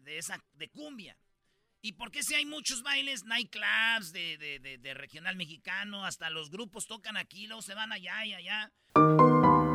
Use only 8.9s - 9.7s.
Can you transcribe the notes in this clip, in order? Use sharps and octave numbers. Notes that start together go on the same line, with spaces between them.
D#3 D6
B3 C6
D#2 B5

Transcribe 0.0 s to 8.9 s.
de, esa, de cumbia? ¿Y por qué si hay muchos bailes, nightclubs de, de, de, regional mexicano, hasta los grupos tocan aquí, luego se van allá y allá,